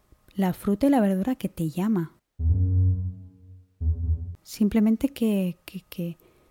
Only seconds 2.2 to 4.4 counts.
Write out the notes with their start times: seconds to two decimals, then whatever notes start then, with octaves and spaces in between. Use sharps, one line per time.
2.39 E2
2.49 F#2
3.80 E2
4.02 E2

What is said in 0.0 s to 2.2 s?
la fruta y la verdura que te llama.